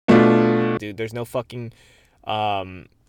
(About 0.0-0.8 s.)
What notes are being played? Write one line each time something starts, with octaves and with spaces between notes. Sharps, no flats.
B2 A3 D4 F4